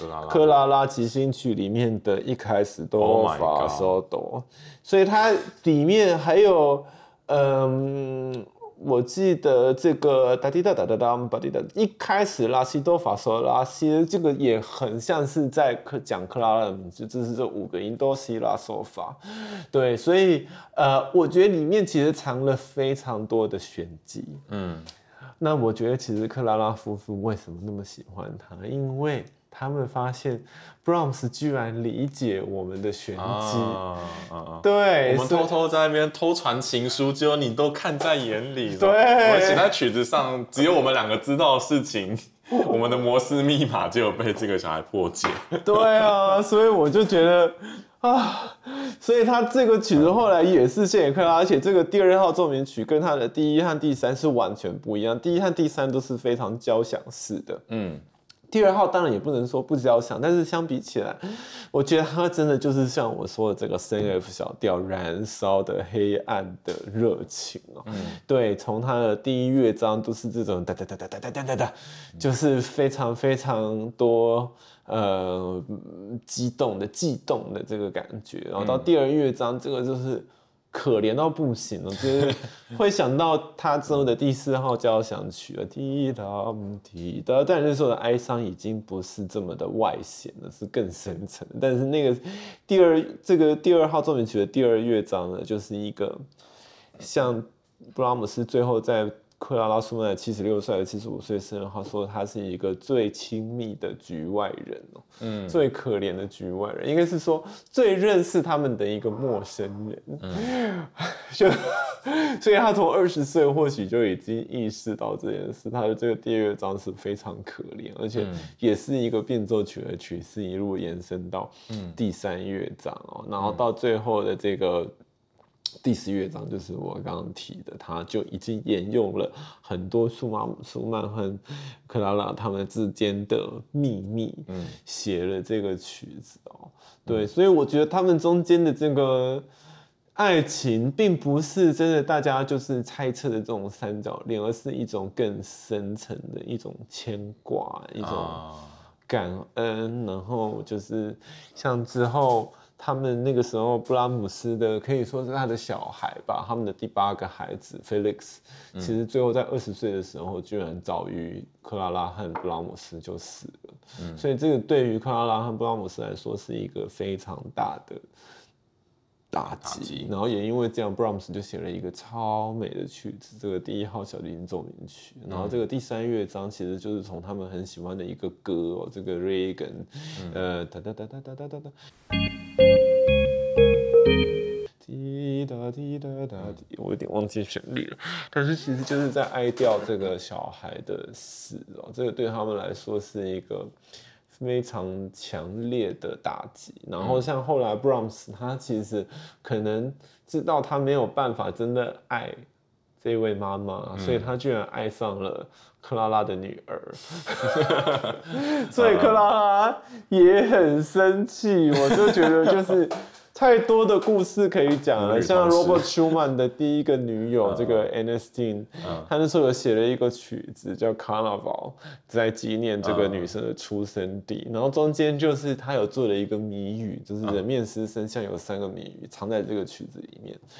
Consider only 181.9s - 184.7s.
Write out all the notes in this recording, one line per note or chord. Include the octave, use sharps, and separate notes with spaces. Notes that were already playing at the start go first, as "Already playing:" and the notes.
G#1 G2 F3 G#3 C#4
G#1 G2 F3 G#3 C#4 C5
C#2 C#3 G#3
C#2 C#3 G#3 A#4
A#4
D#2 D#3 G3 C4 G#4